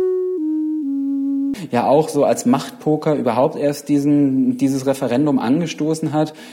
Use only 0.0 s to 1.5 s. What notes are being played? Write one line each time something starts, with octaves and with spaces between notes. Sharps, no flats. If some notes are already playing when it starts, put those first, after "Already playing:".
Already playing: F#4
D#4
C#4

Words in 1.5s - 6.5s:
ja auch so als Machtpoker überhaupt erst diesen dieses Referendum angestoßen hat,